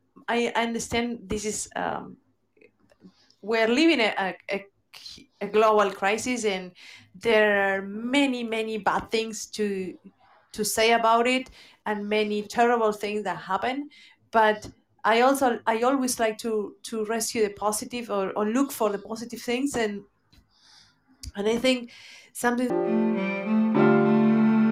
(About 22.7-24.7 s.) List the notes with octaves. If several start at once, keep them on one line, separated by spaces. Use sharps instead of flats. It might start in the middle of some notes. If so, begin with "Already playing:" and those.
Already playing: F3 D4 G4
A3
G3
A3
D3 G3 A3 F4
A3